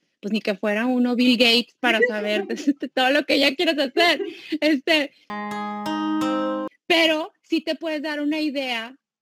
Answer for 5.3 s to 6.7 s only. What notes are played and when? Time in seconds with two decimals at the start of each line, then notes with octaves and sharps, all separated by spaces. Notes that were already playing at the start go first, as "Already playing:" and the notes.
Already playing: G#3
5.51 G#4
5.86 D#4
6.21 C4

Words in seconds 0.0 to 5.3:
pues ni que fuera uno Bill Gates para saber todo lo que ya quieres hacer. Este,